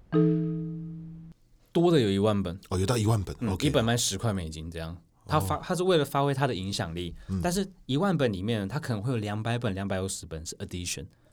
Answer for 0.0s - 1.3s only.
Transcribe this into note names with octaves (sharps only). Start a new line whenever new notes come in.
E3 D#4 A4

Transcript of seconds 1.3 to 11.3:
多的有一万本哦，有到一万本，一本卖十块美金这样。他发他是为了发挥他的影响力，哦、但是一万本里面，他可能会有两百本、两百五十本是 edition。